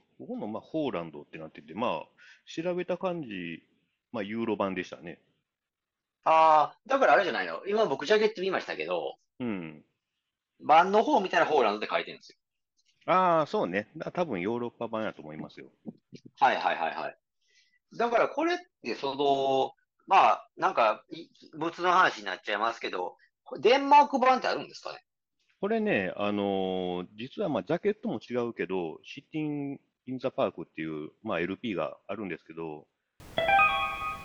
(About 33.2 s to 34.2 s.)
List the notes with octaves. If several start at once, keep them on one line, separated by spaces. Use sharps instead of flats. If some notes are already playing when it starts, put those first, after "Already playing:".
E5
G5
D#6
C#6